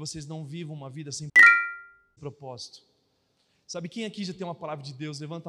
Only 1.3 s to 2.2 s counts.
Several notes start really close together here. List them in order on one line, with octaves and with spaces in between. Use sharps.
B6 A#6 F6 D7